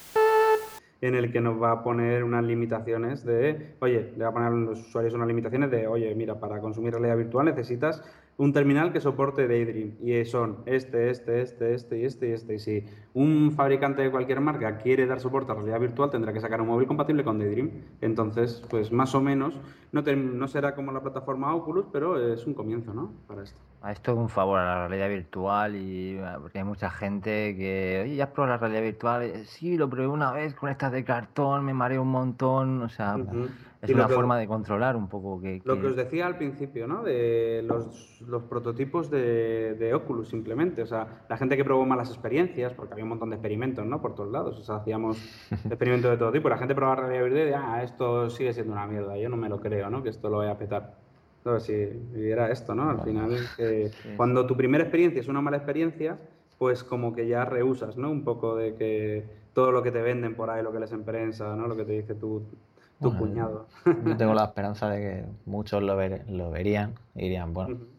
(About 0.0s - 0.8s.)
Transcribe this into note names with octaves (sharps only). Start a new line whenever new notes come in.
A4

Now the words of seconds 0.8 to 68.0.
en el que nos va a poner unas limitaciones de, oye, le va a poner a los usuarios unas limitaciones de, oye, mira, para consumir realidad virtual necesitas un terminal que soporte Daydream y son este, este, este, este y este y este. Y si un fabricante de cualquier marca quiere dar soporte a realidad virtual, tendrá que sacar un móvil compatible con Daydream. Entonces, pues más o menos, no, no será como la plataforma Oculus, pero es un comienzo, ¿no? Para esto. A esto un favor a la realidad virtual y porque hay mucha gente que, oye, ya has probado la realidad virtual, eh, sí, lo probé una vez con estas de cartón, me mareo un montón, o sea, es una forma de controlar un poco que, Lo que os decía al principio, ¿no? De los, los prototipos de, de, Oculus simplemente. O sea, la gente que probó malas experiencias, porque había un montón de experimentos, ¿no? Por todos lados. O sea, hacíamos experimentos de todo tipo. La gente probaba realidad virtual y ah, esto sigue siendo una mierda. Yo no me lo creo, ¿no? Que esto lo voy a petar. Entonces, si era esto, ¿no? Al final, cuando tu primera experiencia es una mala experiencia, pues como que ya rehusas, ¿no? Un poco de que todo lo que te venden por ahí, lo que les en prensa, ¿no? Lo que te dice tu, tu cuñado. Yo tengo la esperanza de que muchos lo, lo verían y dirían, bueno,